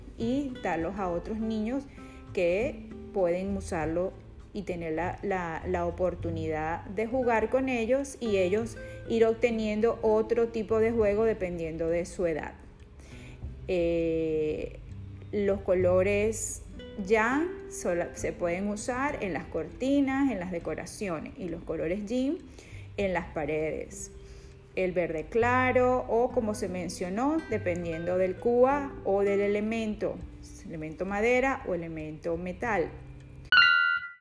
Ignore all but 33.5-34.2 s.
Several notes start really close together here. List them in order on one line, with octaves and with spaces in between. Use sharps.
F#6 F6 B6